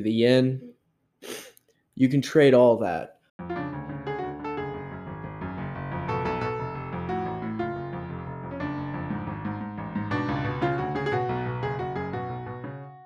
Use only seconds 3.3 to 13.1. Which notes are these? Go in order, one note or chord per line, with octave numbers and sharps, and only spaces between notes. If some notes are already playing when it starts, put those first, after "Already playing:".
F2
F4
C#3 D4
D2
C#3
D3 G#4
F#4
D2
D3 A4
F#1 G#4
F#1
F#2
G#1
G#1
F#2
F#1
F#1
F2
B2 A4
B1 A4
B2 A4
F1
F1
F2
A2 F#4
A1
A2
F#1 F4
F#1
F2
F1
F1
F2
C#4
F#1 D4
F#1
F2
G#2
G#1
G#2
G#2
A1
G#2
B2 D4
C#2
B2
C#3 F4
D2 F#4
C#3 G#4
G#4
B2 F#4
B1
B2
F#1 G#4
F#1 F#4
F#2 G#4
B2 F#4
B1
B2
C#3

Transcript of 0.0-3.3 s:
The yen you can trade all that.